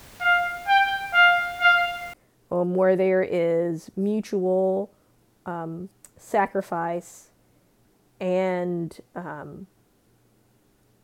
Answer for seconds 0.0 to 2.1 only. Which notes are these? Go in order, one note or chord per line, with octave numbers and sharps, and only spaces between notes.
F5
G5
F5
F5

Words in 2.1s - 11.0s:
um, where there is mutual um, sacrifice and um,